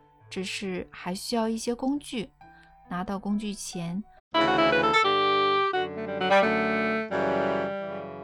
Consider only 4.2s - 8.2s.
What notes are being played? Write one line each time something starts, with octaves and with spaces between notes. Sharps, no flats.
D2 C#3 E3 E4
F#4
E4
B4
A4
A4
G2 D3 G4
F#2 D3 F#4
A3
G3
F#3
G3
F#2 D3 A3
F#2 C#3 E3 G3
F#2 C#3 E3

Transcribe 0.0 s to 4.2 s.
只是还需要一些工具。拿到工具前，